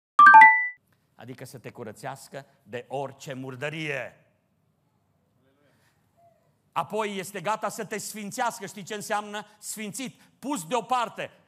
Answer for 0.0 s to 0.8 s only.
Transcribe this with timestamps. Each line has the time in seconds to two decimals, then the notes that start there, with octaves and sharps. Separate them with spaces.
0.19 D6
0.26 G6
0.34 A5
0.41 B6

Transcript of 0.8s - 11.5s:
adică să te curățească de orice murdărie. Apoi este gata să te sfințească, știi ce înseamnă sfințit, pus deoparte,